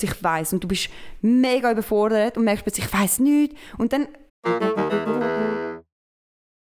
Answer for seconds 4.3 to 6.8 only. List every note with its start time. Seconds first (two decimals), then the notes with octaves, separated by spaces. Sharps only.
4.45 A#2 F3 A#3
4.60 A2 G3 A3
4.76 D#2 D#3 G3
4.90 E2 E3 G#3
5.06 D#2 D#3 A3
5.14 B3
5.21 E2 E3 A#3
5.36 A3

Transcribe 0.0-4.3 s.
ich weiß und du bist mega überfordert und merkst plötzlich, ich weiß nichts und dann